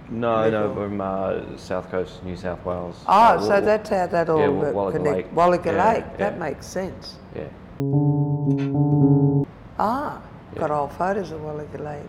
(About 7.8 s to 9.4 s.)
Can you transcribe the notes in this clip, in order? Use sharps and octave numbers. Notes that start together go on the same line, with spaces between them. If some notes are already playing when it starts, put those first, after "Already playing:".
Already playing: C#3
D3
C#3
D3
D3
C#3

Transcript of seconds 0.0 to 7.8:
no, no, Little- from uh, South Coast, New South Wales. Oh, Uh, so that's how that all yeah, uh, Wallaga connect. Lake. Wallaga Yeah, Lake. That makes sense. yeah,